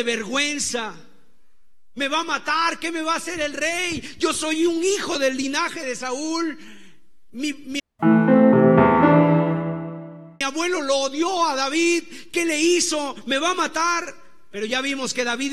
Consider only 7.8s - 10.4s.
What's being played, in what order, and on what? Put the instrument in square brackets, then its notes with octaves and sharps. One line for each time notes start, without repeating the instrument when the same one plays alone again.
[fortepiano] E3 [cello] A3
[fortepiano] C4
[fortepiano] C3 [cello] E3
[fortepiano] E2
D4